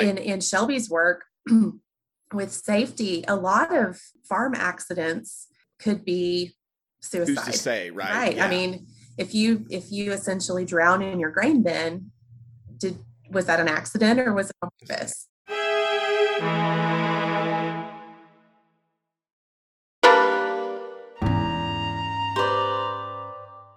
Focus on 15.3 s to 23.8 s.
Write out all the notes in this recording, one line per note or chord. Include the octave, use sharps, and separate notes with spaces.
G#4 E5 G5
E3 G#3 A3
G3 A#3 D4 B4
E2 G#2 C#4 A#5
G4 B4 C5 D5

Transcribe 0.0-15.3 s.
in in shelby's work with safety, a lot of farm accidents could be suicide. Who's to say, right? Right. Yeah. I mean, if you if you essentially drown in your grain bin, did was that an accident or was it on purpose?